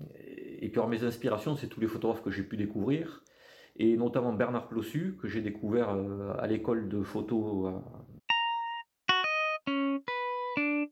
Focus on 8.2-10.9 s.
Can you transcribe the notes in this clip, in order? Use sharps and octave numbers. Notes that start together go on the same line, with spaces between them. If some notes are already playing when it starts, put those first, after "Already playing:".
A#5
F#4
D#5
C#4
B4
D4